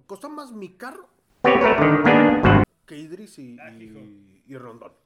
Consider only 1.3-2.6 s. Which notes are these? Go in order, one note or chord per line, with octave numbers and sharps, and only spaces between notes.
B3 C4 G4 B4 C#5
A3 A#4 B4 C#5
D3 D#3
D#3 A#3 B3 D4 G#4
G#1 G2 B2 C5 F#5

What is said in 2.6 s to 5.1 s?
que Idris y, Ah, y Rondón.